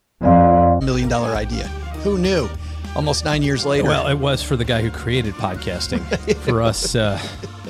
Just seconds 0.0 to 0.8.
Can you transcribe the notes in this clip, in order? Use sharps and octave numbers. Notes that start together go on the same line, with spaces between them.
F2 D5 F5 C6